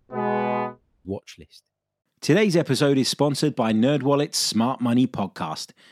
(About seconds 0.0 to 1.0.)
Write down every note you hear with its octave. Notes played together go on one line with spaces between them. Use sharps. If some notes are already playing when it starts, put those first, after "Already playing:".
B2 G#3 B3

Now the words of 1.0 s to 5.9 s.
watch list Today's episode is sponsored by NerdWallet's Smart Money Podcast.